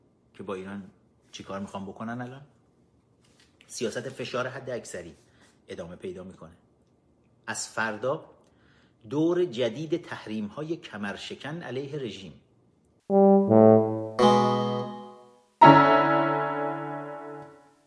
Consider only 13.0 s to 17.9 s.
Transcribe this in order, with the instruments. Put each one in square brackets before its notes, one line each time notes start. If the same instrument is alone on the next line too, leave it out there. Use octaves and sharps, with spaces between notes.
[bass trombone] G3
A2
[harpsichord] B2 G#3
[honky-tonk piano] D3 C#4 E4 A#5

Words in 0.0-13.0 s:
که با ایران چیکار می‌خوام بکنن الان؟ سیاست فشار حد اکثری ادامه پیدا می‌کنه. از فردا دور جدید تحریم های کمرشکن علیه رژیم